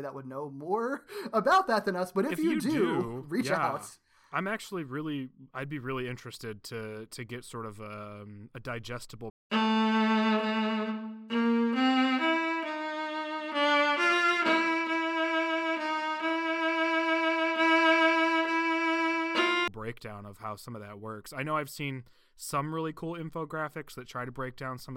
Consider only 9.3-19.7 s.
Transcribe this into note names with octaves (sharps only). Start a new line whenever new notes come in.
A3
A3
A#3
C4
E4
D#4
D4
F4
E4
E4
D#4
E4
E4
E4
F4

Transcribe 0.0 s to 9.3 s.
that would know more about that than us, but if, If you, you do, do, reach yeah. out. I'm actually really, I'd be really interested to to get sort of um, a digestible